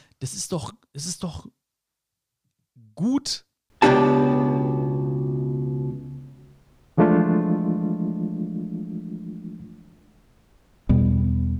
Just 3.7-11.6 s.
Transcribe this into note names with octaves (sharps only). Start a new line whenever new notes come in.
C#2 B2 A3 D4 G4 A5
E3 F3 G#3 A3 D4 F4
E2 B2 G3 B3